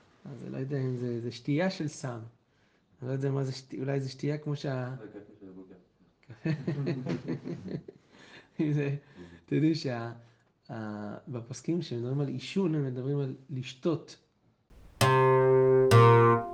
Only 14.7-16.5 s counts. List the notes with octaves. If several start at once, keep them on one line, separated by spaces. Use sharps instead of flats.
C3
A#2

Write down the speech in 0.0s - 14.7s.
אז אני לא יודע אם זה, זה שתייה של סם. אני לא יודע מה זה שתייה, אולי זה שתייה כמו שה... אתם יודעים שבפוסקים שמדברים על עישון, הם מדברים על לשתות.